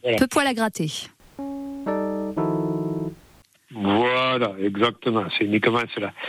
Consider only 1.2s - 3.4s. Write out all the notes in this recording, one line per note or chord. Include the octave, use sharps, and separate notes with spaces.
C#4
G3 D#4 A4 D5
D#3 F3 D#4 E4 F#4 A4